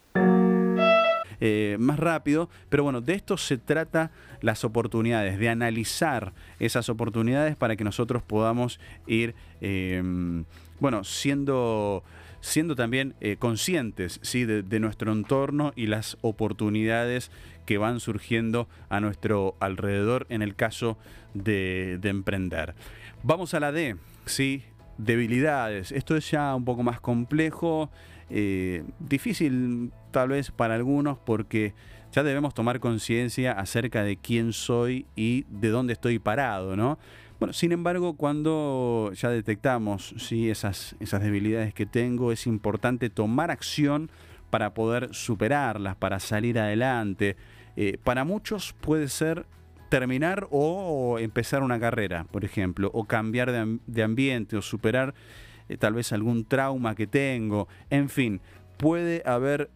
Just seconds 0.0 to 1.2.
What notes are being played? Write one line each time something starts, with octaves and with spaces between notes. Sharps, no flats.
F#3 A#3 A6
E5